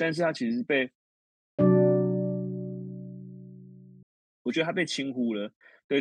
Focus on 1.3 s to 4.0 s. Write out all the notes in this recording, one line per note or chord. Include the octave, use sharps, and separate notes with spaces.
C3 F#3 D4 D5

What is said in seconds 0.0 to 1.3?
但是它其实被